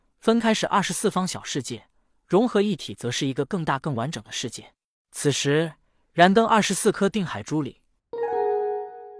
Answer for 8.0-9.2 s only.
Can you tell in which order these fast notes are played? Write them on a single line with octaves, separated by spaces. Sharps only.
A#4 A#5 G#5 F#5 G#4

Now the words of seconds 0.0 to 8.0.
分开是二十四方小世界，融合一体则是一个更大更完整的世界。此时，燃灯二十四颗定海珠里